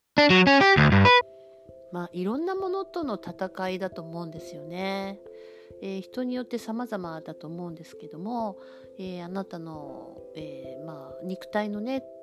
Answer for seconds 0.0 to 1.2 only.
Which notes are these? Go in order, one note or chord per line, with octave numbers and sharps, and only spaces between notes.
D4
F#3
C#4
G4
D2
G2
B4